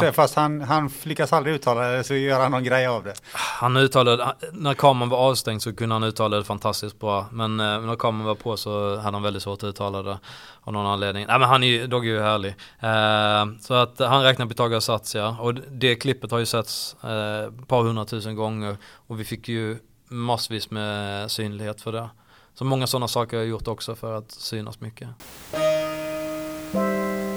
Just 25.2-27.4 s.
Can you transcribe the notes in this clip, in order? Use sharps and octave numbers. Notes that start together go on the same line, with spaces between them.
D#3 D#4 D#5
G3 C5 E5